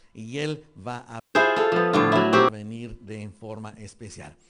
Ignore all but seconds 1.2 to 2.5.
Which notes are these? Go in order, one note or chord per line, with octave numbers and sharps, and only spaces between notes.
E4 F4 G#4 C5
F4 A4
F3 B3
A2 D3 F4
F#3 E4
A#2 C4 F#4 G4